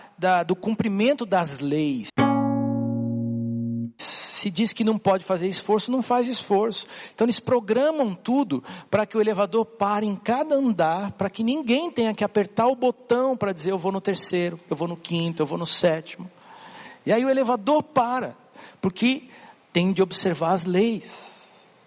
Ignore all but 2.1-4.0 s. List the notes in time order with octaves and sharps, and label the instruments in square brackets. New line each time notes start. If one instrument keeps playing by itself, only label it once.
[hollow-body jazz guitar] A#2 C#4